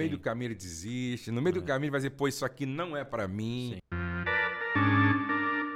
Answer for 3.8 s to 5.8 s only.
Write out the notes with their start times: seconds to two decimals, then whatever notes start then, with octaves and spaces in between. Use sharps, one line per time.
3.92 F2
4.26 A#4 B4 D5 A5
4.61 A#4
4.75 G#2 C#4 D4 A5
5.29 D4 A#4